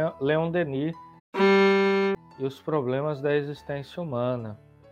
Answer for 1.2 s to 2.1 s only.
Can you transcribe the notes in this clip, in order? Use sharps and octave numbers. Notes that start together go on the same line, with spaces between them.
G3